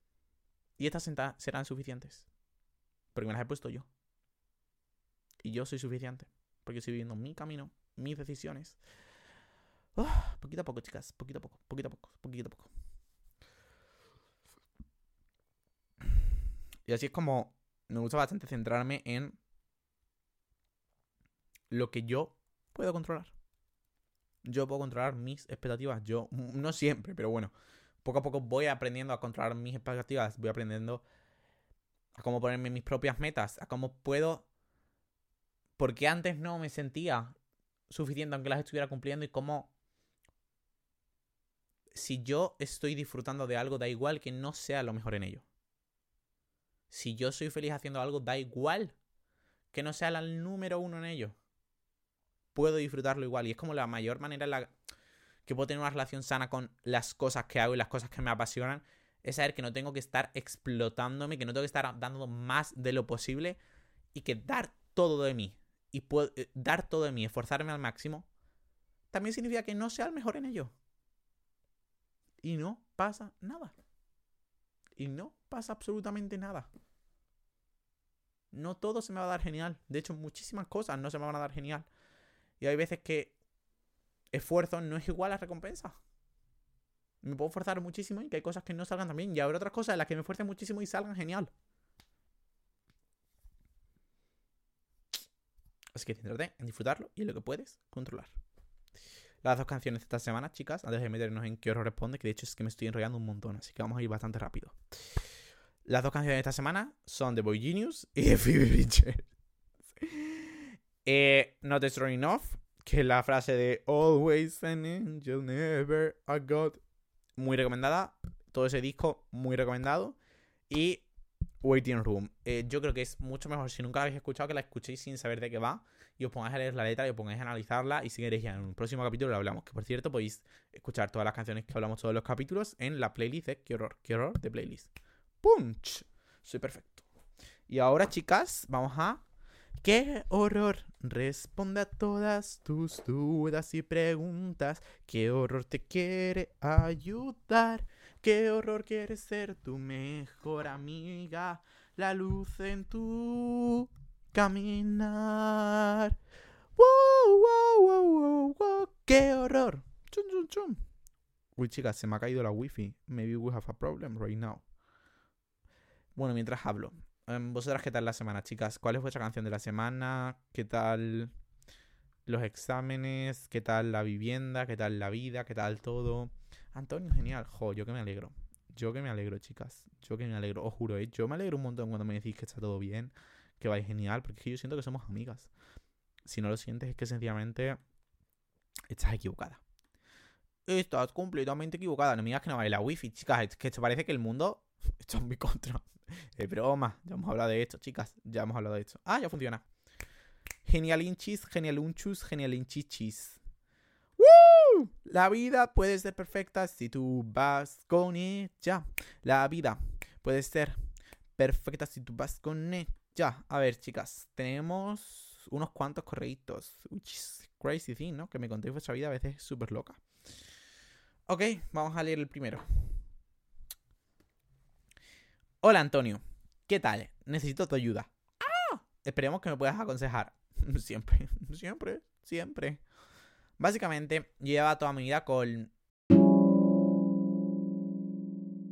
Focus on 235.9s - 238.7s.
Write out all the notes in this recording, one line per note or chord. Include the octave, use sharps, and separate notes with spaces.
F3 G3 C#4 E4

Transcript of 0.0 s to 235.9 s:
Y estas serán suficientes. Porque me las he puesto yo. Y yo soy suficiente. Porque estoy viviendo mi camino, mis decisiones. poquito a poco, chicas. Poquito a poco, poquito a poco, poquito a poco. Y así es como me gusta bastante centrarme en lo que yo puedo controlar. Yo puedo controlar mis expectativas. Yo, no siempre, pero bueno, poco a poco voy aprendiendo a controlar mis expectativas. Voy aprendiendo a cómo ponerme mis propias metas, a cómo puedo... Porque antes no me sentía suficiente aunque las estuviera cumpliendo y cómo... Si yo estoy disfrutando de algo, da igual que no sea lo mejor en ello. Si yo soy feliz haciendo algo, da igual que no sea el número uno en ello. Puedo disfrutarlo igual. Y es como la mayor manera en la que puedo tener una relación sana con las cosas que hago y las cosas que me apasionan. Es saber que no tengo que estar explotándome, que no tengo que estar dando más de lo posible y que dar todo de mí. Y puedo, eh, dar todo de mí, esforzarme al máximo, también significa que no sea el mejor en ello. Y no pasa nada. Y no pasa absolutamente nada. No todo se me va a dar genial. De hecho, muchísimas cosas no se me van a dar genial. Y hay veces que esfuerzo no es igual a recompensa. Me puedo forzar muchísimo y que hay cosas que no salgan tan bien. Y habrá otras cosas en las que me esfuerce muchísimo y salgan genial. Así que céntrate en disfrutarlo y en lo que puedes controlar. Las dos canciones de esta semana, chicas, antes de meternos en qué horror responde, que de hecho es que me estoy enrollando un montón, así que vamos a ir bastante rápido. Las dos canciones de esta semana son de Boy Genius y de Phoebe Bridgers. eh, Not Strong Enough, que es la frase de Always an angel, never a god. Muy recomendada. Todo ese disco, muy recomendado. Y Waiting Room. Eh, yo creo que es mucho mejor si nunca la habéis escuchado que la escuchéis sin saber de qué va y os pongáis a leer la letra y os pongáis a analizarla y si queréis ya en un próximo capítulo lo hablamos. Que por cierto podéis escuchar todas las canciones que hablamos todos los capítulos en la playlist de Qué horror, qué horror de playlist. ¡Punch! Soy perfecto. Y ahora chicas, vamos a... ¡Qué horror! Responde a todas tus dudas y preguntas. ¿Qué horror te quiere ayudar? Qué horror quiere ser tu mejor amiga, la luz en tu caminar. ¡Wow, wow, wow, wow, wow! ¡Qué horror! ¡Chum, chum, chum! Uy, chicas, se me ha caído la wifi. Maybe we have a problem right now. Bueno, mientras hablo. Em, ¿Vosotras qué tal la semana, chicas? ¿Cuál es vuestra canción de la semana? ¿Qué tal los exámenes? ¿Qué tal la vivienda? ¿Qué tal la vida? ¿Qué tal todo? Antonio, genial. Jo, yo que me alegro. Yo que me alegro, chicas. Yo que me alegro. Os juro, ¿eh? Yo me alegro un montón cuando me decís que está todo bien, que vais genial, porque es que yo siento que somos amigas. Si no lo sientes, es que sencillamente estás equivocada. Estás completamente equivocada. No me digas que no vale la wifi, chicas. Es que te parece que el mundo está en mi contra. Es broma. Ya hemos hablado de esto, chicas. Ya hemos hablado de esto. Ah, ya funciona. Genialinchis, genialunchus, genialinchichis. ¡Woo! La vida puede ser perfecta si tú vas con ella. La vida puede ser perfecta si tú vas con ella. A ver, chicas, tenemos unos cuantos correitos. Which is crazy thing, ¿no? Que me contéis vuestra vida a veces es súper loca. Ok, vamos a leer el primero. Hola Antonio, ¿qué tal? Necesito tu ayuda. ¡Ah! Esperemos que me puedas aconsejar. Siempre, siempre, siempre. Básicamente, lleva toda mi vida con